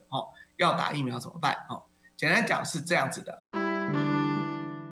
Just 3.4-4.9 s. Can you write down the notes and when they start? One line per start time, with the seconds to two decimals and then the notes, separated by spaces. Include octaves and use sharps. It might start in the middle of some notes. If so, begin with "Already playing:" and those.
3.53 G3 E4
3.88 D3
3.93 E3 D4
4.08 E3
4.35 E3